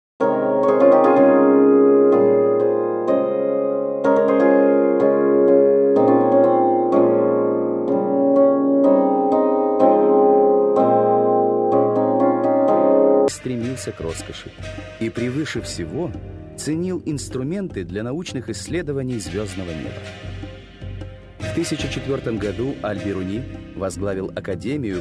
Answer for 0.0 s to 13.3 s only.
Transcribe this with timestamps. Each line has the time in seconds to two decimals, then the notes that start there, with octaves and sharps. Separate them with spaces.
0.20 C3 D#3 G#3 A#4 C#5
0.63 C#5
0.68 G#4 C5
0.80 C#4 F4
0.92 D#4 G4
1.04 F4 G#4
1.16 C#3 G#3
2.12 A#2 G3 F4 G#4
2.60 G#4 C5
3.07 C#3 G#3 C5 D#5
4.04 C#3 G#3 A#4 C#5
4.16 A#4 C#5
4.28 G#4 C5
4.40 F4 G#4
5.00 C#3 G#3 C#4 F4
5.48 C#4 F4
5.96 A#2 G#3 C4 D#4
6.08 C#4 F4
6.21 C4
6.32 C#4
6.44 C4
6.92 A#2 F3 G#3 C#4
7.88 C#3 G3
8.36 C#4
8.84 C#3 G3 C4 D#4
9.32 C4 D#4
9.79 C#3 F3 G#3 C4 D#4
10.76 A#2 G#3 C4
11.72 A#2 G#3 C#4
11.95 C4 D#4
12.20 C#4 F4
12.43 D#4 G4
12.68 C#3 F3 G#3 C4 D#4